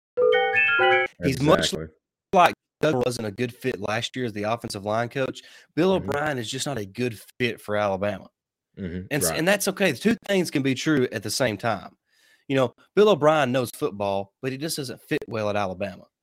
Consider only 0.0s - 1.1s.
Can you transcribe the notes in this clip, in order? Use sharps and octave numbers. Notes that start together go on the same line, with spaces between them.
A4 B4
G5 F#6 A#6 C#7 G7
G#6 A6 C#7 D#7 E7
F6 G#6 G7
F#4 C5 G5 F#6 B6 F#7
E6 G#6 C#7 D7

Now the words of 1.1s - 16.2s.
he's exactly. much like Doug wasn't a good fit last year as the offensive line coach. Bill mm-hmm. O'Brien is just not a good fit for Alabama. Mm-hmm. And, right. and that's okay. The two things can be true at the same time. You know, Bill O'Brien knows football, but he just doesn't fit well at Alabama.